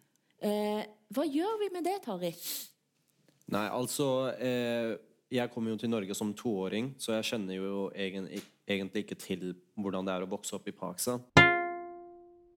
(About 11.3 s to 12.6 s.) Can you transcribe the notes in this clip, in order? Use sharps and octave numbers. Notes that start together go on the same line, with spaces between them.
F4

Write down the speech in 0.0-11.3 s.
Eh, hva gjør vi med det, Tariq? Nei, altså eh, Jeg kom jo til Norge som toåring, så jeg kjenner jo egen, egentlig ikke til hvordan det er å vokse opp i Pakistan.